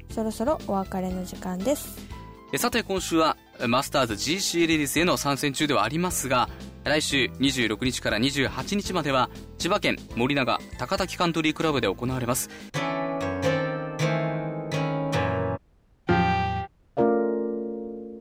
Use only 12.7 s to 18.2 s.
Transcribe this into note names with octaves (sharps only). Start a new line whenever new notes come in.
E3 B3 C#4 D4 A4
F#2 C#5
D#3 F3 C4 D4 A4
D#3 E3 G#3 A3 C5
D#3 C#4 E4
F#2 A#2 E3 C#4
E2 A2 F3 F#3 G4
A3 C#4 F4 A#4 D5 F5